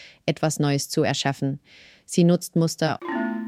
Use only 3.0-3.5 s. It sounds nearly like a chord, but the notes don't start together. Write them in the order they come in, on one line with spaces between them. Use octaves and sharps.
F4 E4 C#4 B3 A3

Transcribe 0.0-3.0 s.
etwas Neues zu erschaffen. Sie nutzt Muster